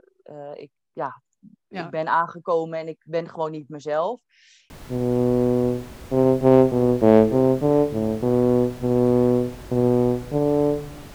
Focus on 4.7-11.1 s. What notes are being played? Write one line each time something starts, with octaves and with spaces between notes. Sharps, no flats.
B2
C3
C3
B2
A2
C3
D3
A2
B2
B2
B2
D3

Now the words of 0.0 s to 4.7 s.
uh, ik, ja, ja, ik ben aangekomen en ik ben gewoon niet mezelf.